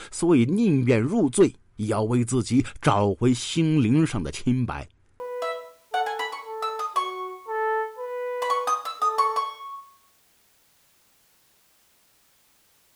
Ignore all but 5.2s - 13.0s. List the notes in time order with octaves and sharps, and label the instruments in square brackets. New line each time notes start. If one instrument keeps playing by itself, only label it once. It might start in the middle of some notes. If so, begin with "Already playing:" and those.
Already playing: [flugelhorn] B4
[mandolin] E5
[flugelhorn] A4 [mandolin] F#5
[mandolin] G#5
B5
C#6
[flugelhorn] A4
[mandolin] E6
D#6
[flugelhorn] F#4 [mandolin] C#6
[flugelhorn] A4
B4
[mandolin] B5
C#6
D#6
E6
[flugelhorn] A4 [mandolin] D#6
[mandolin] C#6
C#6